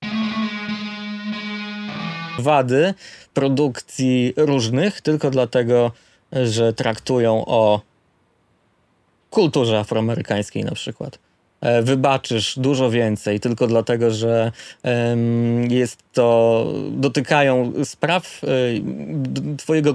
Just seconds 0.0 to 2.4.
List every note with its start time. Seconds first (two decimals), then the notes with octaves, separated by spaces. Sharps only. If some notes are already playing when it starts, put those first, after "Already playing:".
0.03 G#3
0.12 A3
0.23 G#3
0.32 A3
0.42 G#3
0.69 G#3
1.33 G#3
1.88 D3
1.99 E3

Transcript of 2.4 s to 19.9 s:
wady produkcji różnych tylko dlatego, że traktują o kulturze afroamerykańskiej na przykład. E, Wybaczysz dużo więcej tylko dlatego, że jest to, dotykają spraw e, twojego